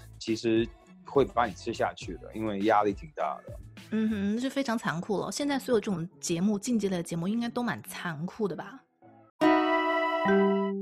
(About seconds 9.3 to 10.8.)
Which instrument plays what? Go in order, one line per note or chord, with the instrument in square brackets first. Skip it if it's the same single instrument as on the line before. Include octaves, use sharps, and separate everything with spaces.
[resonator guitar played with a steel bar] D#4 F#4 [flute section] E5 B5
[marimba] G3 G4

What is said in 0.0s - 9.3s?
其实会把你吃下去的，因为压力挺大的。嗯哼，那是非常残酷了。现在所有这种节目，竞技类的节目应该都蛮残酷的吧？